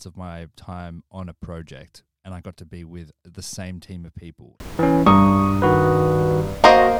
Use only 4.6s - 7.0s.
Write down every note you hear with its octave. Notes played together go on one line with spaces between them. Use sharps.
E3 C#4
G2 A#5 C#6 D#6
D#3 F#4 B4
A#3 F#4 C5 D#5 A#6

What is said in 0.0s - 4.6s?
of my time on a project, and I got to be with the same team of people